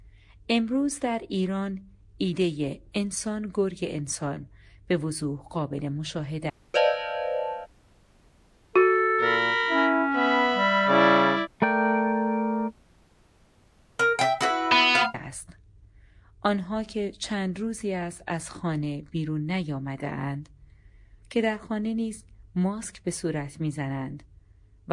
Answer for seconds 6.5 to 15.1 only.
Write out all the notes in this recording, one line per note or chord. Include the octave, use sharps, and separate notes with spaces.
B4 C5 D5 D#5 F5 A5
F#4 A4
A#2 A#4 B5
C#4 E4
B3 E5 B5
G3
C#3 E4 D5
A3 A#4 D5 G5
A#4
E5 G5
E4 F#4 B4
B3
F5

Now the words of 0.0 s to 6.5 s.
امروز در ایران ایده انسان گرگ انسان به وضوح قابل مشاهده